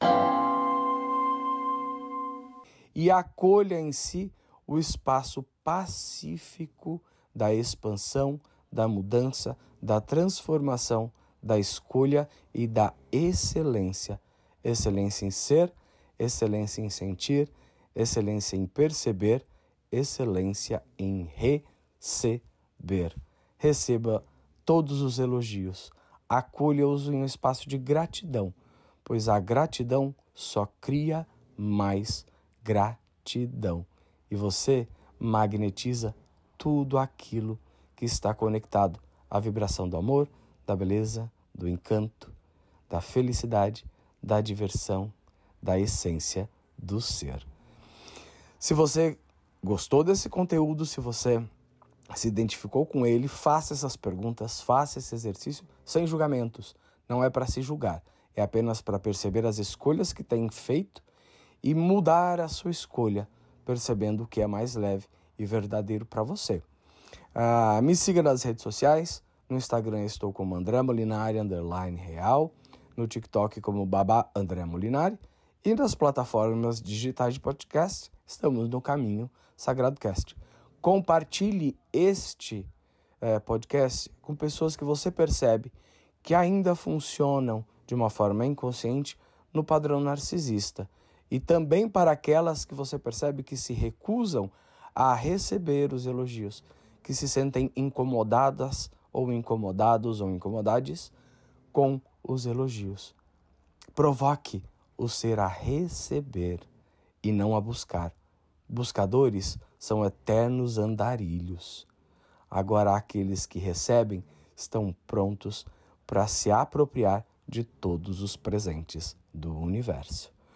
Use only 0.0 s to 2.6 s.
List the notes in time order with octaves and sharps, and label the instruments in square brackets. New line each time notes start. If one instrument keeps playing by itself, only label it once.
[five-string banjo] E3 G4 F5 [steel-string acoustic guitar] B3 C#4 [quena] C6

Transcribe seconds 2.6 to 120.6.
e acolha em si o espaço pacífico da expansão, da mudança, da transformação, da escolha e da excelência. Excelência em ser, excelência em sentir, excelência em perceber, excelência em receber. Receba todos os elogios, acolha-os em um espaço de gratidão, pois a gratidão só cria mais gratidão. E você magnetiza tudo aquilo que está conectado à vibração do amor, da beleza, do encanto, da felicidade, da diversão, da essência do ser. Se você gostou desse conteúdo, se você se identificou com ele, faça essas perguntas, faça esse exercício sem julgamentos. Não é para se julgar, é apenas para perceber as escolhas que tem feito e mudar a sua escolha, percebendo o que é mais leve e verdadeiro para você. Uh, me siga nas redes sociais. No Instagram estou como André Molinari, underline real. No TikTok como Babá André Molinari. E nas plataformas digitais de podcast, estamos no caminho Sagrado Cast. Compartilhe este eh, podcast com pessoas que você percebe que ainda funcionam de uma forma inconsciente no padrão narcisista e também para aquelas que você percebe que se recusam a receber os elogios, que se sentem incomodadas ou incomodados ou incomodades com os elogios. Provoque o ser a receber e não a buscar. Buscadores são eternos andarilhos. Agora, aqueles que recebem estão prontos para se apropriar de todos os presentes do universo.